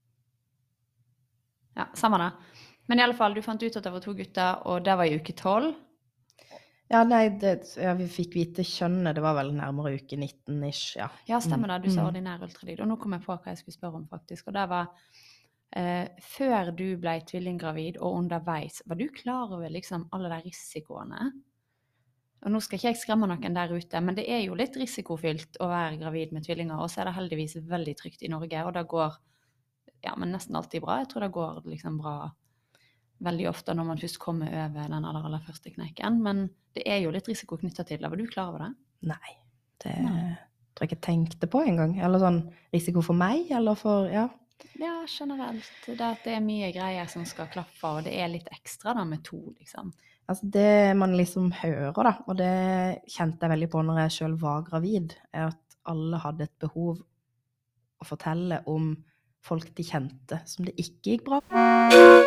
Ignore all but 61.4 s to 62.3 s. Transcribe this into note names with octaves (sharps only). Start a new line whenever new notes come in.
A#3 F#4
F4 B4 C#5